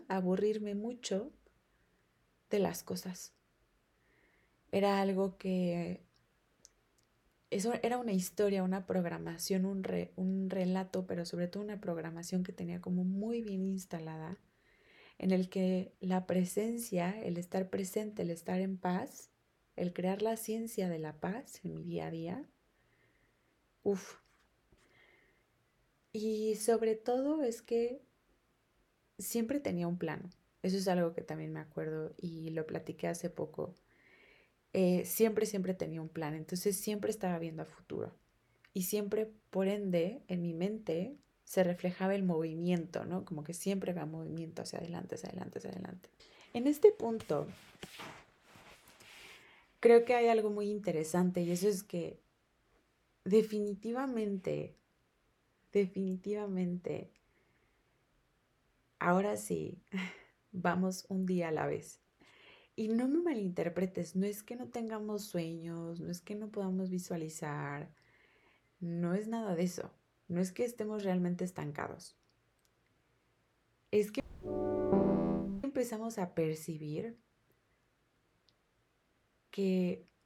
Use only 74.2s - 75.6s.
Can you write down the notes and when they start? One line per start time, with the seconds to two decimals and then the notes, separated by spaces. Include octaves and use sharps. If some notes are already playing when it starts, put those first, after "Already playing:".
74.43 G#2 D4 F#4
74.92 E2 G3